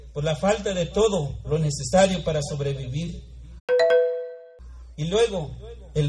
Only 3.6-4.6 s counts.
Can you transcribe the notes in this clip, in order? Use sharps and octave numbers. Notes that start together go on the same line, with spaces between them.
B4
E5
B4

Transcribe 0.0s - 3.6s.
por la falta de todo lo necesario para sobrevivir.